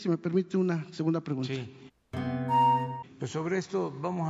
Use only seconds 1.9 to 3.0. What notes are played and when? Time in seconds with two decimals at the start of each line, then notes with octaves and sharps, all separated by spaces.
2.13 C3 B3
2.49 A#5